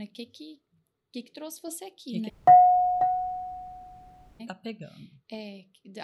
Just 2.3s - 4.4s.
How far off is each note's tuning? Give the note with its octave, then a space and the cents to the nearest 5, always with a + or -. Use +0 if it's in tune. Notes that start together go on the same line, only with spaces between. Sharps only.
F#5 -35
F#5 -15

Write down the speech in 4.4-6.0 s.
que tá pegando? É,